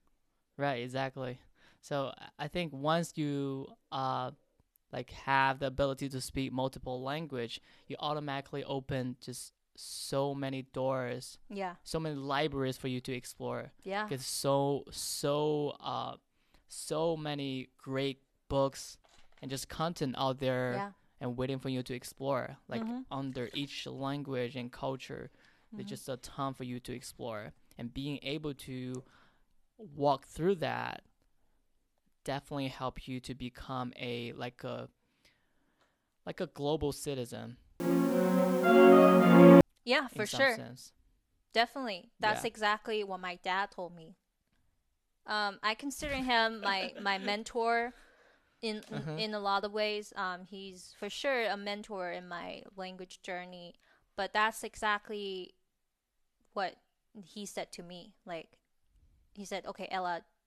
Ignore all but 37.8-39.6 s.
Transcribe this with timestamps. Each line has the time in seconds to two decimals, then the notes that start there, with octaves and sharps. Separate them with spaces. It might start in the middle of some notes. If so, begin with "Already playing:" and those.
Already playing: F3 A#3 C#4
38.05 F#3 C4
38.62 F#3 A#3 C#4 F5
38.92 D#5
39.20 F3 A#3 C#4 F5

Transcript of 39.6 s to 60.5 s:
Yeah, for sure. sense. Definitely. That's Yeah. exactly what my dad told me. Um, I consider him my my mentor in Uh-huh. in a lot of ways. Um, he's for sure a mentor in my language journey, but that's exactly what he said to me. Like he said, "Okay, Ella,